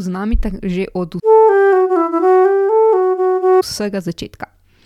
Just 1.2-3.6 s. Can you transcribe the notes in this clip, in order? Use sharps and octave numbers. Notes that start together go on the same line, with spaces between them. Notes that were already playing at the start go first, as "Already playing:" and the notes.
A4
G4
F#4
F#4
E4
E4
F#4
G4
A4
F#4
F#4
F#4